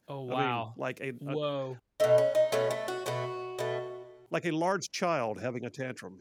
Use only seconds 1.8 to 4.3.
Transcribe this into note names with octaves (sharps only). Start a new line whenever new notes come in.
B2 A3 D#4
C#4
D#4
B2 A3 C#4
A3
F#4
B2 A3 F#4
B2 A3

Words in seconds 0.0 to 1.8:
Oh I mean, wow. like a, a Whoa.